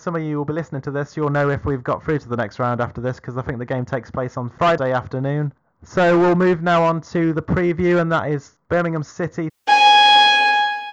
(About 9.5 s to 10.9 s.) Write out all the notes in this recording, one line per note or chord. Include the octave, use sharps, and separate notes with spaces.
G#5